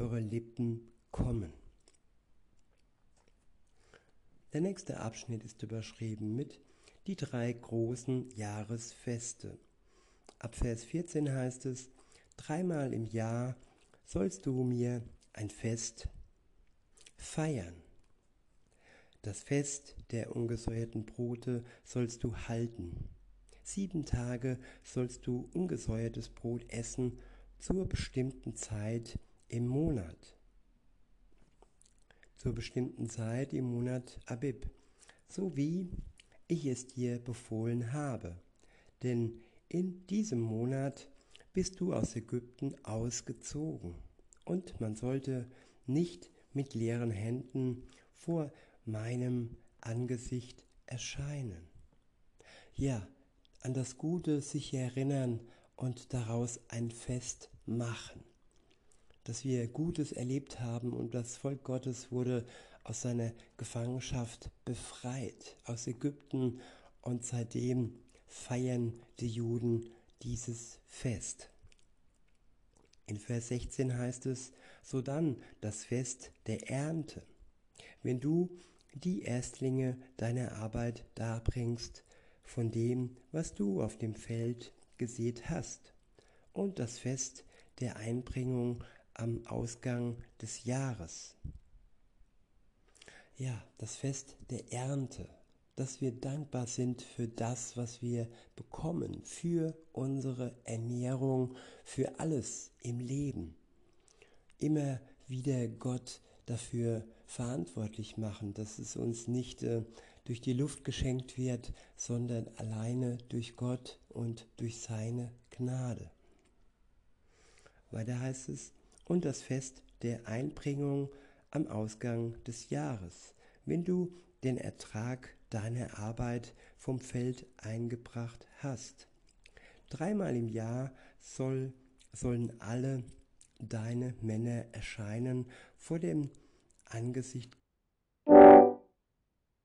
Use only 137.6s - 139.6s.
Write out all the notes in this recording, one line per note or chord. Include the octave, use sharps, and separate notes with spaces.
G2 F#3 B3 D4 G4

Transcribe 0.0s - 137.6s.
eure Lippen kommen. Der nächste Abschnitt ist überschrieben mit die drei großen Jahresfeste. Ab Vers 14 heißt es, dreimal im Jahr sollst du mir ein Fest feiern. Das Fest der ungesäuerten Brote sollst du halten. Sieben Tage sollst du ungesäuertes Brot essen zur bestimmten Zeit im Monat. Zur bestimmten Zeit im Monat Abib, so wie ich es dir befohlen habe. Denn in diesem Monat bist du aus Ägypten ausgezogen. Und man sollte nicht mit leeren Händen vor meinem Angesicht erscheinen. Ja, an das Gute sich erinnern und daraus ein Fest machen. Dass wir Gutes erlebt haben und das Volk Gottes wurde aus seiner Gefangenschaft befreit aus Ägypten und seitdem feiern die Juden dieses Fest. In Vers 16 heißt es, so dann das Fest der Ernte, wenn du die Erstlinge deiner Arbeit darbringst von dem, was du auf dem Feld gesät hast, und das Fest der Einbringung am Ausgang des Jahres. Ja, das Fest der Ernte, dass wir dankbar sind für das, was wir bekommen, für unsere Ernährung, für alles im Leben. Immer wieder Gott dafür verantwortlich machen, dass es uns nicht äh, durch die Luft geschenkt wird, sondern alleine durch Gott und durch seine Gnade. Weiter heißt es, und das Fest der Einbringung am Ausgang des Jahres, wenn du den Ertrag deiner Arbeit vom Feld eingebracht hast. Dreimal im Jahr soll, sollen alle deine Männer erscheinen vor dem Angesicht